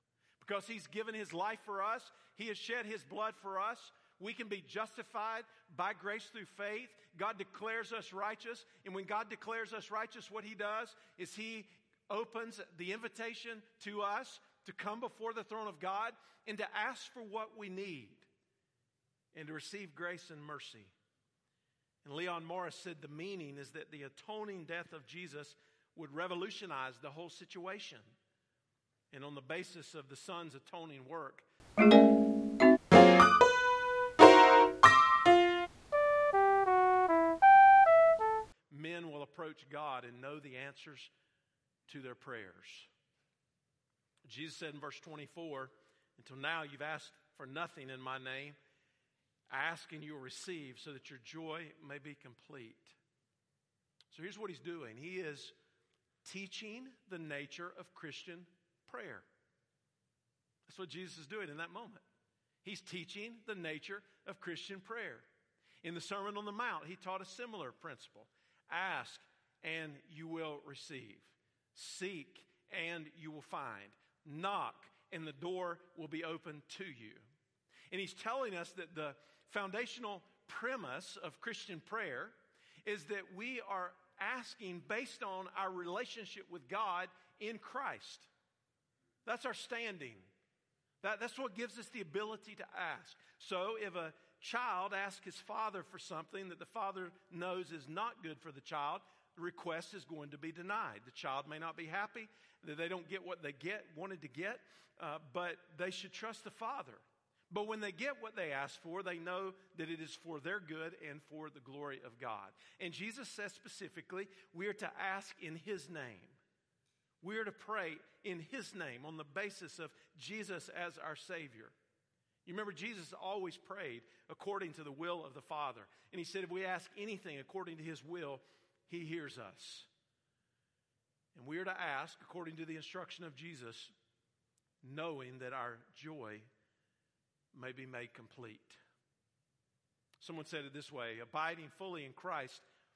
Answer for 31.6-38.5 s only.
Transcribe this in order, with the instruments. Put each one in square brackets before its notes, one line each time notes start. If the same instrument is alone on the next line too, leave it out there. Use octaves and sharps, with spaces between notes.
[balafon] G#3 A3 F4 G#4
C#4 A#4 D5 E5 G#5
C4 D#4 F#4 E5
[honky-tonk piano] F#3 A#3 C4 F4 G#4
D6 D#6 F#6
B4
D#4 E4 F#4 A#4 C5
C6 D6 E6 A#6
F4
[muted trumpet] D5
G4
F#4
E4
G5
E5
A4